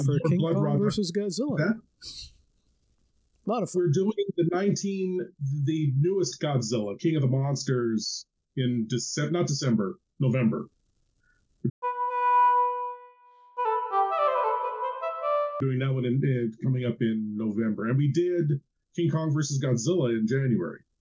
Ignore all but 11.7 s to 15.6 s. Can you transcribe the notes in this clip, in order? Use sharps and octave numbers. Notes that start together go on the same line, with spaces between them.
B4
B4
B4
A4
G4
E5
D5
C5
B4
A4
B4
C5
E5
D5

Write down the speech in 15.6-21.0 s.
doing that one in, in, coming up in November, and we did King Kong versus Godzilla in January.